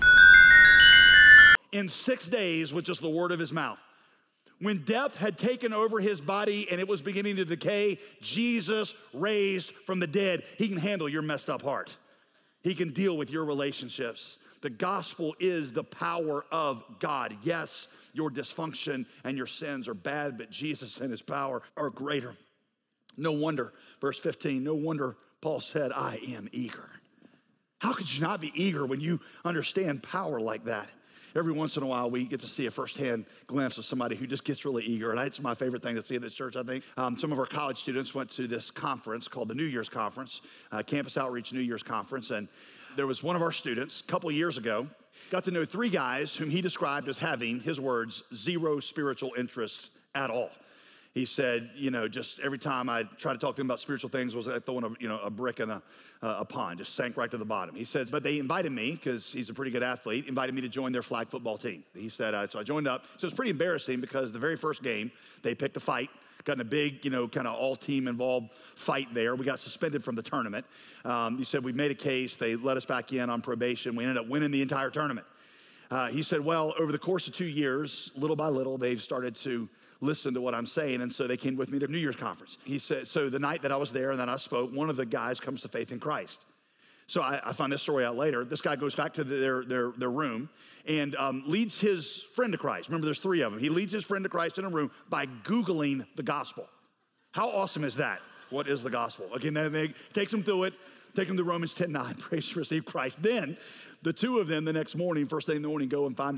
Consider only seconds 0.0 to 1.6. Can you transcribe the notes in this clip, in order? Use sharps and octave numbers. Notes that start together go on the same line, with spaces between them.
F#6
G6
C7
A#6
G#6
F#7
C7
A6
A6
F6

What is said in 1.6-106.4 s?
in six days with just the word of his mouth. When death had taken over his body and it was beginning to decay, Jesus raised from the dead. He can handle your messed up heart, he can deal with your relationships. The gospel is the power of God. Yes, your dysfunction and your sins are bad, but Jesus and his power are greater. No wonder, verse 15, no wonder Paul said, I am eager. How could you not be eager when you understand power like that? Every once in a while, we get to see a firsthand glimpse of somebody who just gets really eager. And it's my favorite thing to see at this church, I think. Um, some of our college students went to this conference called the New Year's Conference, uh, Campus Outreach New Year's Conference. And there was one of our students a couple years ago, got to know three guys whom he described as having, his words, zero spiritual interest at all. He said, you know, just every time I try to talk to him about spiritual things was like throwing a, you know, a brick in a, uh, a pond, just sank right to the bottom. He says but they invited me, because he's a pretty good athlete, invited me to join their flag football team. He said, uh, so I joined up. So it was pretty embarrassing because the very first game, they picked a fight got in a big, you know, kind of all team involved fight there. We got suspended from the tournament. Um, he said, We made a case. They let us back in on probation. We ended up winning the entire tournament. Uh, he said, Well, over the course of two years, little by little, they've started to listen to what I'm saying. And so they came with me to New Year's conference. He said, So the night that I was there and then I spoke, one of the guys comes to faith in Christ. So I, I find this story out later. This guy goes back to their, their, their room and um, leads his friend to Christ. Remember, there's three of them. He leads his friend to Christ in a room by Googling the gospel. How awesome is that? What is the gospel? Again, they takes him through it, take him to Romans 10 9, praise to receive Christ. Then the two of them the next morning, first thing in the morning, go and find